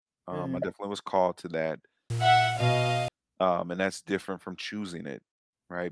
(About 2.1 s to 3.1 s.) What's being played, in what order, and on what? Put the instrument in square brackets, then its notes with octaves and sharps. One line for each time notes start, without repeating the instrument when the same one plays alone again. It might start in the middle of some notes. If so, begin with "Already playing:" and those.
Already playing: [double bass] A#2
[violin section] E5 F#5
[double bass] B2 [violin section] D#5 F5